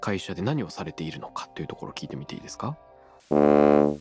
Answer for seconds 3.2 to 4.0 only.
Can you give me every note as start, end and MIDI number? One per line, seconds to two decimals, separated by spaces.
3.32 3.90 38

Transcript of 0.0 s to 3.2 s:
会社で何をされているのかというところを聞いてみていいですか？